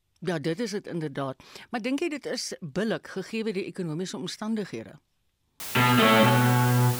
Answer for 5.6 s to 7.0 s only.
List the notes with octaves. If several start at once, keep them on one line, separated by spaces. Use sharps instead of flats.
B2
A3 C#5
B2